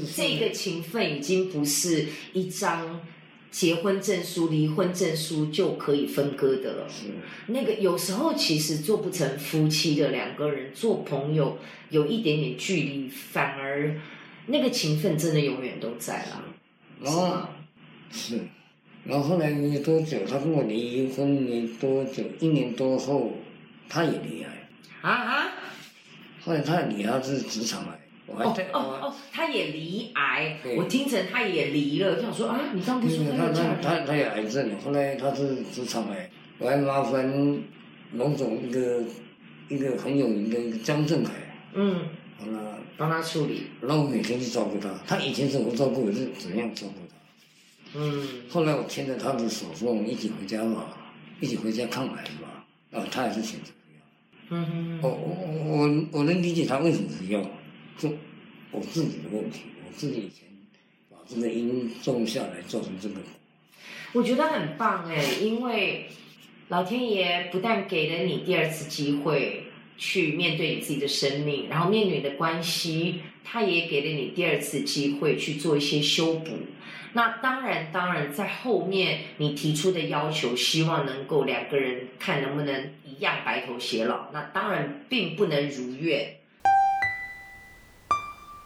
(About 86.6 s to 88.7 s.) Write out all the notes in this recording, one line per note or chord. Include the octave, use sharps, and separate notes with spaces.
G5
B6
D6